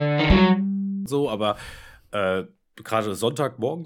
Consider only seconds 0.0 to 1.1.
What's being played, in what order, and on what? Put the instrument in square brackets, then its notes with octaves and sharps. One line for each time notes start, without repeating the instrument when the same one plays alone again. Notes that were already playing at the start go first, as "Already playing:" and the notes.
Already playing: [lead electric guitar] D3
D#3
[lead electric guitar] F#3 [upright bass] G3